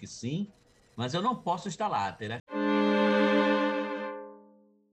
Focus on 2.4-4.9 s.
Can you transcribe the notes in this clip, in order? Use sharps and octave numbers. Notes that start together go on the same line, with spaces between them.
G#3 D4 C5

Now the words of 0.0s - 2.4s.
que sim, mas eu não posso instalar. Terá